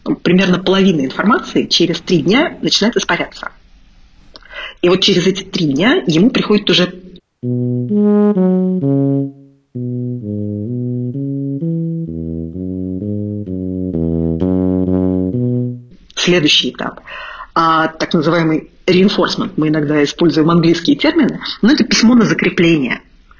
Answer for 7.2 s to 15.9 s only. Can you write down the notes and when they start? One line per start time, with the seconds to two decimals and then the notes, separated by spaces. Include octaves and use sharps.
7.43 B2
7.90 G#3
8.36 F#3
8.82 C#3
9.75 B2
10.22 G#2
10.68 B2
11.14 C#3
11.61 E3
12.07 E2
12.54 F#2
13.01 G#2
13.46 F#2
13.94 E2
14.40 F#2
14.86 F#2
15.33 B2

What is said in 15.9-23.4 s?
следующий этап, а, так называемый reinforcement. Мы иногда используем английские термины, но это письмо на закрепление.